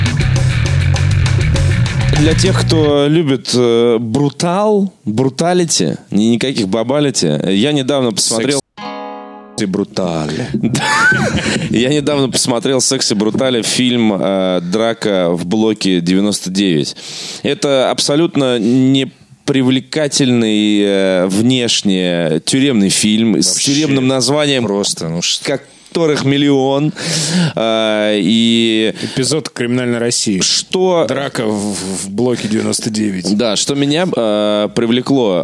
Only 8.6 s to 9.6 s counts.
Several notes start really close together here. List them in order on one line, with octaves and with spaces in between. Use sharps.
G#3 B3 C#4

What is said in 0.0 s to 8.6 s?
Для тех, кто любит э, брутал, бруталити, ни- никаких бабалити, я недавно посмотрел...